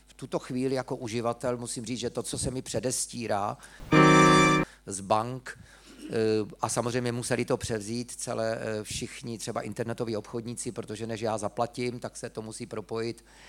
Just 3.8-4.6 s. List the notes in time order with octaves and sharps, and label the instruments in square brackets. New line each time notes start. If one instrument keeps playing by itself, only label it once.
[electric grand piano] D#3 [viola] F#3 C4 [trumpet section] D5 D6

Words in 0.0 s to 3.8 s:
V tuto chvíli jako uživatel musím říct, že to, co se mi předestírá